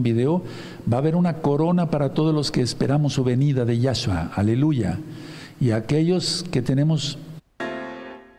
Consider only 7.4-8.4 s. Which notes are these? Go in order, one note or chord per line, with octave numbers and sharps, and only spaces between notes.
D#2 A3 C4 F4 G#6 A#6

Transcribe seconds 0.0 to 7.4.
video, va a haber una corona para todos los que esperamos su venida de Yahshua, aleluya. Y aquellos que tenemos